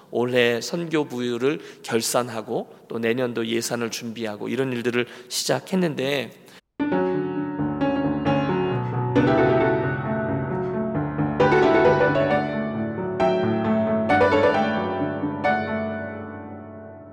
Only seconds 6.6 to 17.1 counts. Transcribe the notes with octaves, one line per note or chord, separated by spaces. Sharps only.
D4
F#3 C#4
D3
D3
D2
D3 C#4
C#4
D2
D2 C#4
F#3
B2
B2
C#2 B3 D4
E4 G4
C#2 F#4 A4
E4 G4
C#2 F#4 A4
C#2
A3
C#2
F#3
A3
D2
D2
D2 G4 B4
F#4 A4
D3 E4 G4
F#4 A4
D2 G4 B4
B4 D5
D3
C#5 E5
A3 D5 F#5
A3
A2
F#3
F#3 E5 G5
A2
A3
A3
G2 D5 F#5
B4 D5
G2 A4 C#5
B4 D5
A3 E5 G5
F#3
D3
D3
A3 D5 F#5
A3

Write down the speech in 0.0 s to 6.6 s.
올해 선교부를 결산하고 또 내년도 예산을 준비하고 이런 일들을 시작했는데